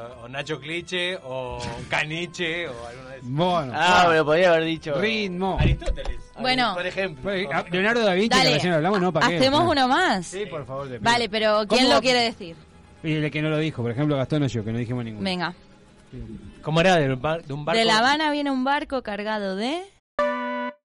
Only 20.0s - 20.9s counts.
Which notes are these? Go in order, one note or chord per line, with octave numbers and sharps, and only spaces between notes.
B3 D5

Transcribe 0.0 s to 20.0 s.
o Nacho Cliche o Caniche o alguno de esos. Bueno. Ah, pero podría haber dicho. Ritmo. Aristóteles. Bueno. Por ejemplo. Pues, ah, Leonardo da Vinci, Dale, que recién hablamos, ¿no? ¿Para qué? Hacemos Ah. uno más. Sí, por favor. te pido. Vale, pero ¿quién ¿Cómo? lo quiere decir? Y el que no lo dijo, por ejemplo, Gastón o yo, que no dijimos ninguno. Venga. ¿Cómo era? De un, bar- de un barco. De La Habana viene un barco cargado de...